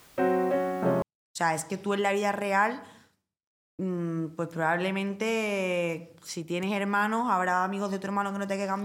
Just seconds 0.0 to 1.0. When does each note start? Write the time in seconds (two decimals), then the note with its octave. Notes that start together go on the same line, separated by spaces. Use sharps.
0.18 F#3 C4 F#4
0.50 F#3 C#4 F#4
0.82 C3 F3 G#3 C#4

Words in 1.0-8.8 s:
O sea, es que tú en la vida real, mm, pues probablemente si tienes hermanos, habrá amigos de tu hermano que no te caigan